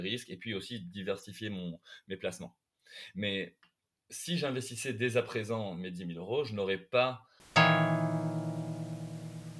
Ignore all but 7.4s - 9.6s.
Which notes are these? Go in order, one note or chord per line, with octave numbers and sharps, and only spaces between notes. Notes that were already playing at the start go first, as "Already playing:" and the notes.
A#2 D#3 E3 C#5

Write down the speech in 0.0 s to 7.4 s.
risques et puis aussi diversifier mon, mes placements. Mais si j'investissais dès à présent mes 10 000 euros, je n'aurais pas